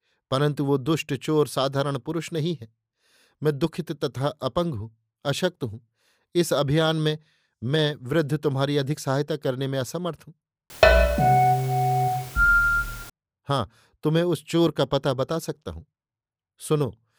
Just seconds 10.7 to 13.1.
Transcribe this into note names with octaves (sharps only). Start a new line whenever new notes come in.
A#1 B4 D5 E5
C3 F#5
F#5
D#1 F6